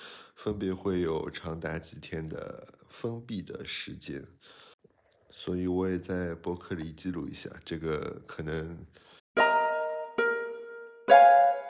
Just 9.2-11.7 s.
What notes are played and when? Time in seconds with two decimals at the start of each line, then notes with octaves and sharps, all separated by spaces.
9.37 A#4 D#5 A#5
10.18 A#4
11.08 B4 C#5 F5 G#5